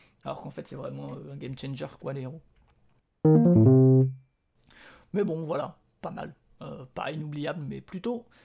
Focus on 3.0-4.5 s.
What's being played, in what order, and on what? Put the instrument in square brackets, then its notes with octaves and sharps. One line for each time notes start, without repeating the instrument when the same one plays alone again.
[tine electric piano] D#3
A#3
F3
A2
C3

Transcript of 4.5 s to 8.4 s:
Mais bon voilà, pas mal, euh, pas inoubliable mais plutôt